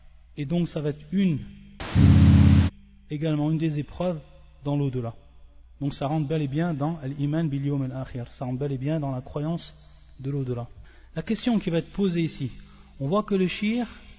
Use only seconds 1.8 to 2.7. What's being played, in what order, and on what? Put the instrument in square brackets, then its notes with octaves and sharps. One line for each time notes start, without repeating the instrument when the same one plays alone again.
[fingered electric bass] F2 G#2 C#3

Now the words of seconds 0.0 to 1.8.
Et donc ça va être une,